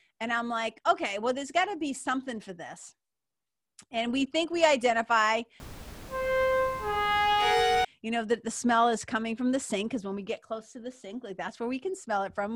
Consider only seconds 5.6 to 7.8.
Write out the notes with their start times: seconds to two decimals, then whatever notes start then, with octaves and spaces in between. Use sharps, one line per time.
6.12 C5
6.82 G#4
7.38 A#4 F#5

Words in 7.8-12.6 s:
you know, that the smell is coming from the sink because when we get close to the sink, like that's where we can smell it from.